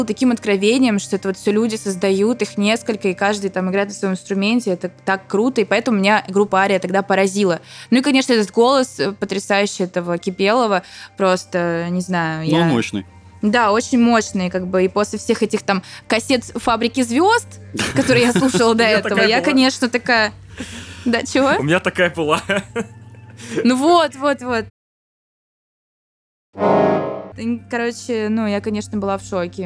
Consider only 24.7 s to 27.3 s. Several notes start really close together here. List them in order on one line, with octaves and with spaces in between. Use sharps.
G2 G#3 F#3 C3 D#3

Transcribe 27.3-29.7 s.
И, Короче, ну, я, конечно, была в шоке.